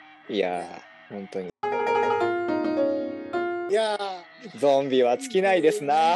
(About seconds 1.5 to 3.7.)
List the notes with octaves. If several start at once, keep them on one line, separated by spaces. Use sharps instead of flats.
G#4
A#4
G#4
A#4
G#4
A#4
G#4
F4
D#4
D#4
C#4
F4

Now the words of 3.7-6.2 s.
いやゾンビは尽きないですな。